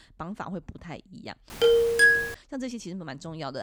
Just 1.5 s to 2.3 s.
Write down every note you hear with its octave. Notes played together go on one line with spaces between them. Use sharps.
A#4
G#6